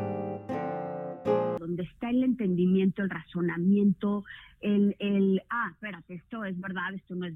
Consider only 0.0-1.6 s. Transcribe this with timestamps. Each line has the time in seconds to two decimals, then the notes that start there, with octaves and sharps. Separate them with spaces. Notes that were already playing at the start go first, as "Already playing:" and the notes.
Already playing: G#2 D#3 G3 A#3 D4
0.49 D3 F3 C4
1.25 A#2 F3 G#3 D4 G#4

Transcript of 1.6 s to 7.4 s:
donde está el entendimiento, el razonamiento, el, ah, espérate, esto es verdad, esto no es